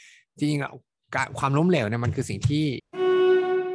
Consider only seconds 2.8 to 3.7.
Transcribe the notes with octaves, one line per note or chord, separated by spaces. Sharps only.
F#4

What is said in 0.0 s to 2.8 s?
จริงๆความล้มเหลวเนี่ยมันคือสิ่งที่